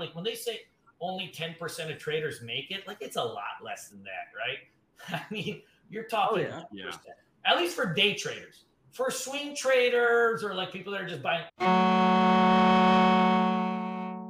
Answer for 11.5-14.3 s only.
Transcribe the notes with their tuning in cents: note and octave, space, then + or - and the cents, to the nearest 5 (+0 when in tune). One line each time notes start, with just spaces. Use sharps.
F#3 +0 A3 +0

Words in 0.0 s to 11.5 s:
Like when they say only 10% of traders make it, like it's a lot less than that, right? I mean, you're talking oh, yeah. yeah. at least for day traders for swing traders or like people that are just buying